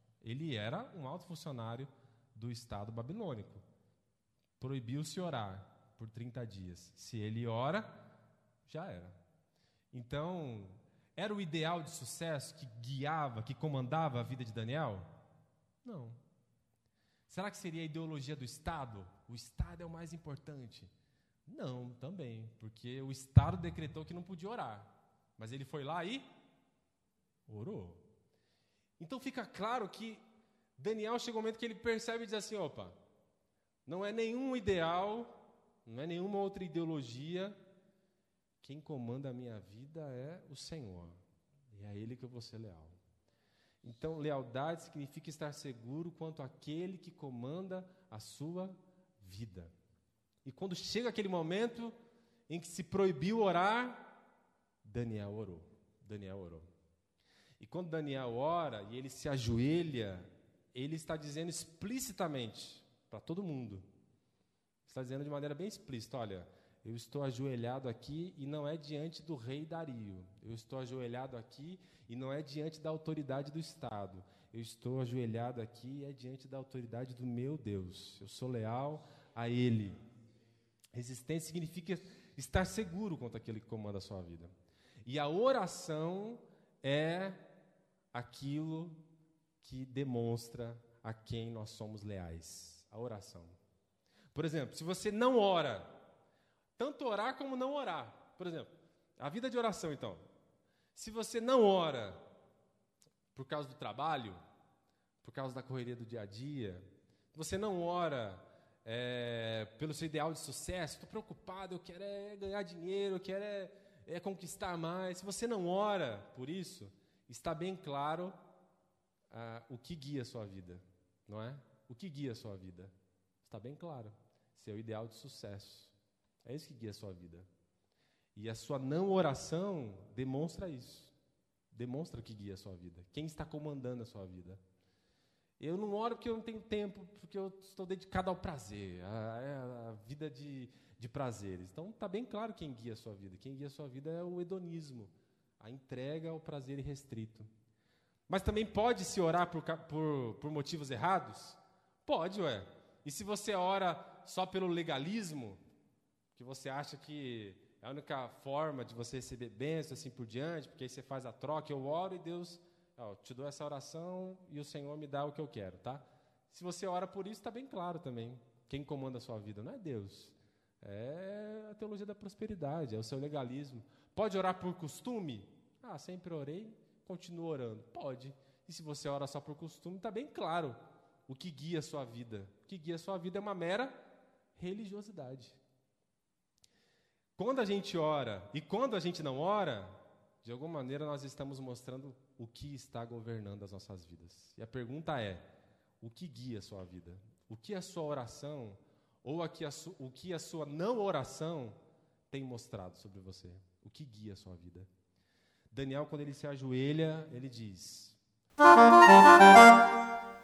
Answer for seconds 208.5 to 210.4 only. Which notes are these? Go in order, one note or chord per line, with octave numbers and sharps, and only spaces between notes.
D4 F4
A#3
F4
A#5
G3 A5
D4 F4
G3 G5
A#3 F5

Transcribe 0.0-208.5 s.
Ele era um alto funcionário do Estado babilônico. Proibiu-se orar por 30 dias. Se ele ora, já era. Então, era o ideal de sucesso que guiava, que comandava a vida de Daniel? Não. Será que seria a ideologia do Estado? O Estado é o mais importante. Não, também, porque o Estado decretou que não podia orar. Mas ele foi lá e orou. Então fica claro que Daniel chega um momento que ele percebe e diz assim: opa, não é nenhum ideal, não é nenhuma outra ideologia. Quem comanda a minha vida é o Senhor. E é a Ele que eu vou ser leal. Então, lealdade significa estar seguro quanto àquele que comanda a sua vida. E quando chega aquele momento em que se proibiu orar, Daniel orou. Daniel orou. E quando Daniel ora e ele se ajoelha, ele está dizendo explicitamente para todo mundo. Está dizendo de maneira bem explícita: olha, eu estou ajoelhado aqui e não é diante do rei Dario. Eu estou ajoelhado aqui e não é diante da autoridade do Estado. Eu estou ajoelhado aqui e é diante da autoridade do meu Deus. Eu sou leal a Ele. Resistência significa estar seguro contra aquele que comanda a sua vida. E a oração é aquilo que demonstra a quem nós somos leais. A oração. Por exemplo, se você não ora, tanto orar como não orar. Por exemplo, a vida de oração, então. Se você não ora por causa do trabalho, por causa da correria do dia a dia, você não ora é, pelo seu ideal de sucesso, estou preocupado, eu quero é ganhar dinheiro, eu quero é, é conquistar mais. Se você não ora por isso, está bem claro ah, o que guia a sua vida, não é? O que guia a sua vida? Está bem claro. Seu ideal de sucesso. É isso que guia a sua vida. E a sua não oração demonstra isso. Demonstra que guia a sua vida. Quem está comandando a sua vida? Eu não oro porque eu não tenho tempo, porque eu estou dedicado ao prazer, a, a vida de, de prazeres. Então está bem claro quem guia a sua vida. Quem guia a sua vida é o hedonismo, a entrega ao prazer irrestrito. Mas também pode se orar por, por, por motivos errados? Pode, ué. E se você ora só pelo legalismo, que você acha que é a única forma de você receber bênção assim por diante, porque aí você faz a troca, eu oro e Deus, ó, te dou essa oração e o Senhor me dá o que eu quero, tá? Se você ora por isso, está bem claro também. Quem comanda a sua vida não é Deus. É a teologia da prosperidade, é o seu legalismo. Pode orar por costume? Ah, sempre orei, continuo orando. Pode. E se você ora só por costume, está bem claro o que guia a sua vida. O que guia a sua vida é uma mera religiosidade. Quando a gente ora e quando a gente não ora, de alguma maneira nós estamos mostrando o que está governando as nossas vidas. E a pergunta é: o que guia a sua vida? O que a sua oração ou a o que a sua não oração tem mostrado sobre você? O que guia a sua vida? Daniel, quando ele se ajoelha, ele diz: